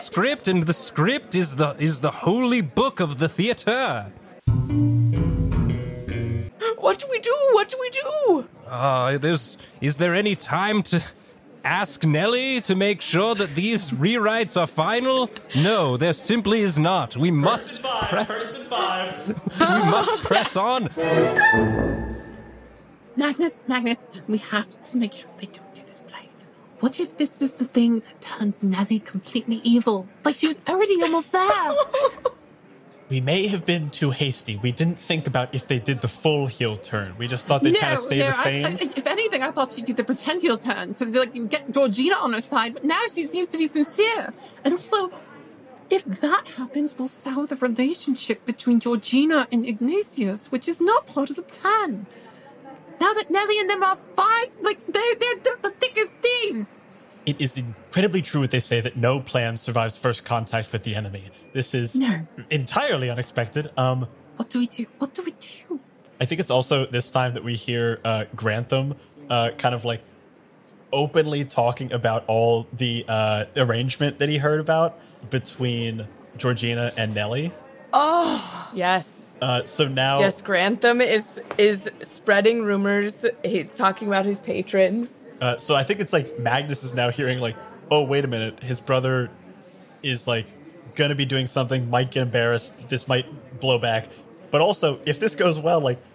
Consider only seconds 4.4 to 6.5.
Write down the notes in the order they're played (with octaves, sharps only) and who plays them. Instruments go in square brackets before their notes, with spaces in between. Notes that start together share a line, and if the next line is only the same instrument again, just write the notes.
[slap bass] B2
A#2 D4
G#1 F2 C#3 E3
E1 D#2 A#2 D3
B2
F#2 A#2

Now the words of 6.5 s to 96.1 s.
What do we do? What do we do? Uh, there's is there any time to ask Nelly to make sure that these rewrites are final? No, there simply is not. We must press, we must press on. Magnus, Magnus, we have to make sure they don't do this play. What if this is the thing that turns Nelly completely evil? Like she was already almost there. We may have been too hasty. We didn't think about if they did the full heel turn. We just thought they'd kind of stay the I- same. I- if anything, I thought she'd do the pretend heel turn to like get Georgina on her side, but now she seems to be sincere. And also, if that happens, we'll sour the relationship between Georgina and Ignatius, which is not part of the plan. Now that Nelly and them are fine, like they're, they're the, the thickest thieves. It is incredibly true what they say that no plan survives first contact with the enemy. This is No. entirely unexpected. Um, What do we do? What do we do? I think it's also this time that we hear uh, Grantham uh, kind of like openly talking about all the uh, arrangement that he heard about between Georgina and Nelly. Oh yes, Uh, so now, yes. Grantham is is spreading rumors, he, talking about his patrons. Uh, so I think it's like Magnus is now hearing like, oh wait a minute, his brother is like gonna be doing something, might get embarrassed, this might blow back. But also, if this goes well, like